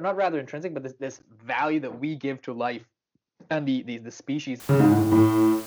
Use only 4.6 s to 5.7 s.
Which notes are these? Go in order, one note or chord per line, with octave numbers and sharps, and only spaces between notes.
C#3
G#2
A2
A2
A2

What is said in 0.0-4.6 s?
not rather intrinsic, but this, this value that we give to life and the, the, the species